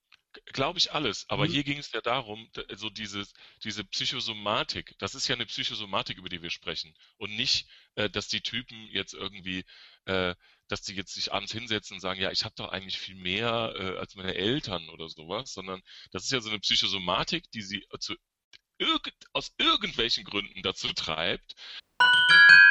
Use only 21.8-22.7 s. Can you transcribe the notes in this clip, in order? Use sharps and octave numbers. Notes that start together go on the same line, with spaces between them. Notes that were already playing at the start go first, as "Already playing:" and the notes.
B5 F#6 F#7
G7
F6 G#6 D7 G7
G6 D#7